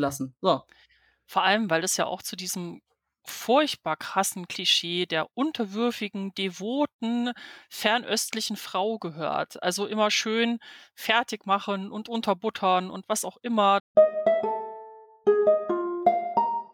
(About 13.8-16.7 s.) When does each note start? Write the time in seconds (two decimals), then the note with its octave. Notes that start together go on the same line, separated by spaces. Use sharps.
13.97 D#5
14.26 E5
14.43 A4
15.27 G#4
15.47 D#5
15.69 F4
16.06 F5
16.37 A#5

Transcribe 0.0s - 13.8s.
lassen. So. Vor allem, weil das ja auch zu diesem furchtbar krassen Klischee der unterwürfigen, devoten, fernöstlichen Frau gehört. Also immer schön fertig machen und unterbuttern und was auch immer.